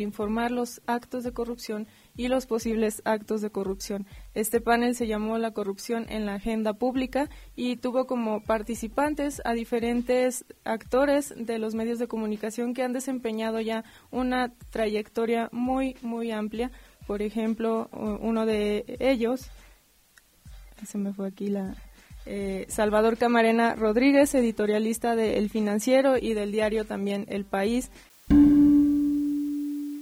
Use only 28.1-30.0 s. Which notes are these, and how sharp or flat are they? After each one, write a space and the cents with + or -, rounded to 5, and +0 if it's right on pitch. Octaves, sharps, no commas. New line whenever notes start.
D4 -20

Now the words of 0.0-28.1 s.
informar los actos de corrupción y los posibles actos de corrupción. Este panel se llamó La corrupción en la agenda pública y tuvo como participantes a diferentes actores de los medios de comunicación que han desempeñado ya una trayectoria muy, muy amplia. Por ejemplo, uno de ellos, se me fue aquí la, eh, Salvador Camarena Rodríguez, editorialista de El Financiero y del diario también El País,